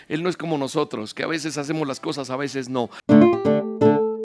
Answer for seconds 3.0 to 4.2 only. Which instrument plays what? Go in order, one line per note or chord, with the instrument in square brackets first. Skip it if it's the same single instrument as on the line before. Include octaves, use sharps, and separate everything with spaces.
[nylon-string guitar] D3 A3 D4 D#4
F4
G4
D3 A3 D4
D3 A3 D4 A4